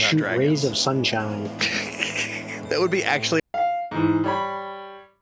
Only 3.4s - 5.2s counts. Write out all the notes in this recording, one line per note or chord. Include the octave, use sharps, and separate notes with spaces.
F5
G#2 E3
G3 C#5 B5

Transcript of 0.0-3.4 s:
shoot dragons. rays of sunshine. That would be actually